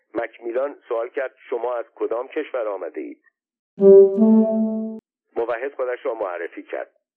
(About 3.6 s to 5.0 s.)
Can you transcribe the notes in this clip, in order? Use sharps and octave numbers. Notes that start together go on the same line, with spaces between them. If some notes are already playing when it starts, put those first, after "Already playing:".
G3
A3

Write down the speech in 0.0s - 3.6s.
مکمیلان سوال کرد شما از کدام کشور آمده اید؟